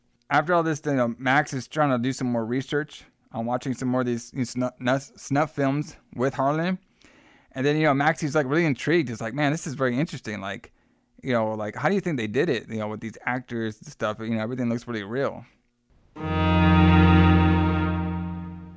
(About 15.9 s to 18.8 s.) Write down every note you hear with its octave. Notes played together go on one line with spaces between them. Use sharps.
F2 D#3